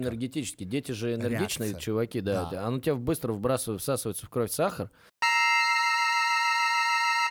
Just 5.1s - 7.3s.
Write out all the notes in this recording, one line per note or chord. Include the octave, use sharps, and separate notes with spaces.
A#5 E6 C7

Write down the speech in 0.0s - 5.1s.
энергетически. Дети же энергичные Реакция. чуваки, да. Да. Оно тебе быстро вбрасывает, всасывается в кровь сахар,